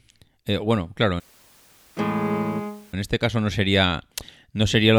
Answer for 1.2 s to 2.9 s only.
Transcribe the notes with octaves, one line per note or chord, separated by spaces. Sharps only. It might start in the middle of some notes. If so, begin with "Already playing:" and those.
E2 A2 G#3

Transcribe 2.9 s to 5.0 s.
en este caso no sería, no sería lo